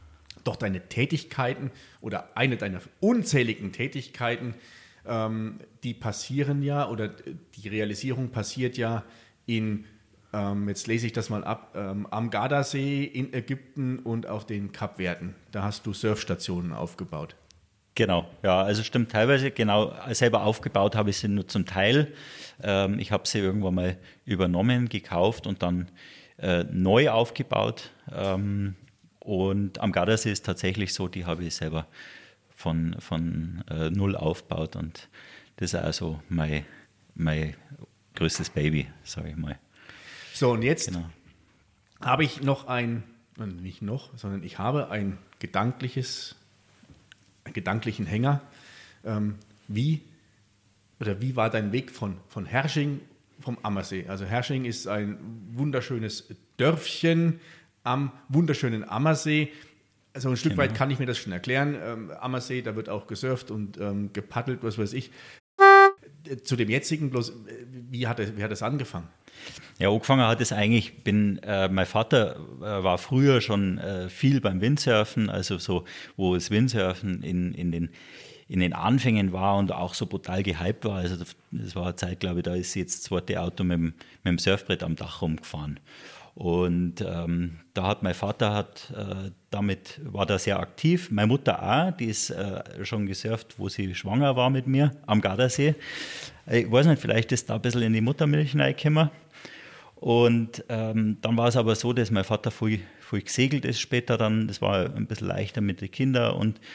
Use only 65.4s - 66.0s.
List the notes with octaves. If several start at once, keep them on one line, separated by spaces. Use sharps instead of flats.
G4